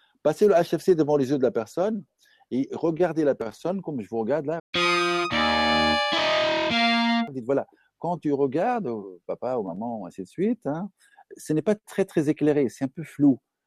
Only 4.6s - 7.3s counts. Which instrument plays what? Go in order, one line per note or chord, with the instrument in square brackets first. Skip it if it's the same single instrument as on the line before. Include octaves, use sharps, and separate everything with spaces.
[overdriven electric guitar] F3 [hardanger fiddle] D#6
[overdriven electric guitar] D#2 [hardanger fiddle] D5 G#5
[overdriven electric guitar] E4 D#5
[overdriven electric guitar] A#3 [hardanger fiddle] F5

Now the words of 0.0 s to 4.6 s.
Passez le HFC devant les yeux de la personne et regardez la personne comme je vous regarde là.